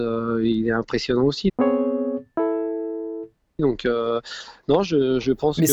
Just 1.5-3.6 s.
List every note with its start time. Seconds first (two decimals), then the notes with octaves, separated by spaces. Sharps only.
1.59 B3 C4 G#4 C#5
2.37 E4 A4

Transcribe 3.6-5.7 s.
Donc, euh, non, je, je pense Mais que.